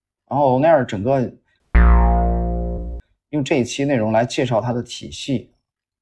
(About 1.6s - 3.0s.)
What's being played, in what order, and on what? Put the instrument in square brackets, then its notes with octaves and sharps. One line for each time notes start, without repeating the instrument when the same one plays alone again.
[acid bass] A#1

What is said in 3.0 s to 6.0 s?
用这一期内容来介绍它的体系。